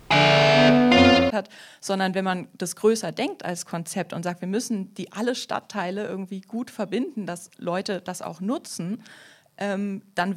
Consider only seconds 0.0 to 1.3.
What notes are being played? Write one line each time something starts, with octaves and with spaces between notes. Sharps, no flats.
D3 G#4 E5
B3
F2 F4 C#5